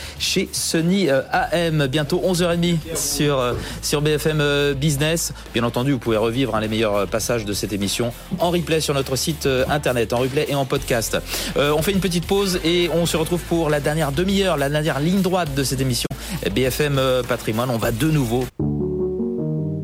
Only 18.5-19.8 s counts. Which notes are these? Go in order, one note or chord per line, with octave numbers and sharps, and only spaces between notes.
D2
F#3
F#3
A#3
D#3
G2